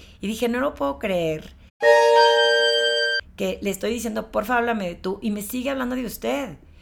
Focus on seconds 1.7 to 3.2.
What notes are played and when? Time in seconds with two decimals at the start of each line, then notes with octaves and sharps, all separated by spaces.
1.82 A#4 D5 G#5 A#5 A#6
2.19 G6